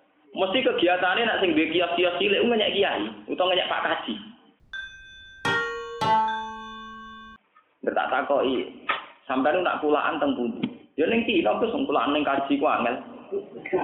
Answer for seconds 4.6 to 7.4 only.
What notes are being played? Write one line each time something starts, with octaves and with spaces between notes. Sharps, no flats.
G6
A#4 C#6 G6 F#7
A3
G6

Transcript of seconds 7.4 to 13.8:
Nek tak takoki, sampeyan nak pulaan teng pundi? Ya ning Cina wis pulaan ning kaji ku angel.